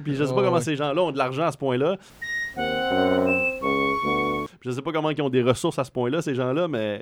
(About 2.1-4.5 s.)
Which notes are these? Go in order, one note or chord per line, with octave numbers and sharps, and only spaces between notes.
A#6
D#2 C4 F#5
F#2
E7
C#2 C#6
D2 B3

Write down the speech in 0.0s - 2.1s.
Puis je sais pas Ouais, comment ouais. ces gens-là ont de l'argent à ce point-là.